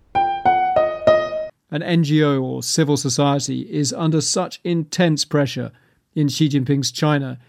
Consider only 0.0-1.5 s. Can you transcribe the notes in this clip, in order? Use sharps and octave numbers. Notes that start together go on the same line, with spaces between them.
G5
F#5
D#5
D#5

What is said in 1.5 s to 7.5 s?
an NGO or civil society is under such intense pressure in Xi Jinping's China.